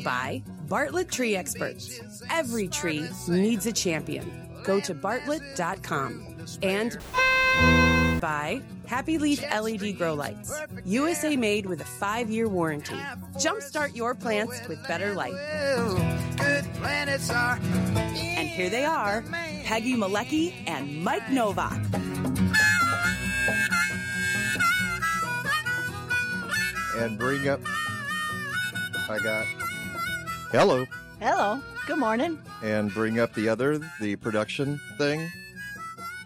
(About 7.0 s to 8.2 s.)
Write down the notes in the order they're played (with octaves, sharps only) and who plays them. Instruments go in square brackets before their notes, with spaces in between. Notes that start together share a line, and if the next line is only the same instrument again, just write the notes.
[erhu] C5
[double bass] E2